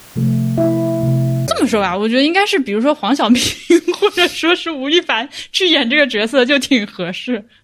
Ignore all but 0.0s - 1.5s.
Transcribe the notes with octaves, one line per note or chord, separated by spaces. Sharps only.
C3 F3 A3
E4 E5
C3 F3 A3